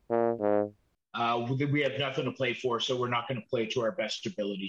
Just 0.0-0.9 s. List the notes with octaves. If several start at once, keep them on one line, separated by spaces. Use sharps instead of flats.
A#2
G#2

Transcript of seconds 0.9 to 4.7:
uh, we have nothing to play for, so we're not going to play to our best ability.